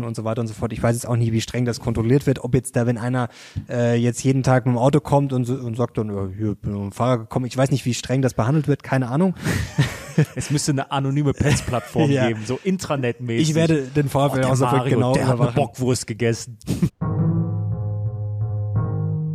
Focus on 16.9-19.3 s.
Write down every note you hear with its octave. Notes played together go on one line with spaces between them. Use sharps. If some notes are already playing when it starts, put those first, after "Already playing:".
G#2 D#3
E3
G#2
G#2
G#2
G#2
G#2 D#3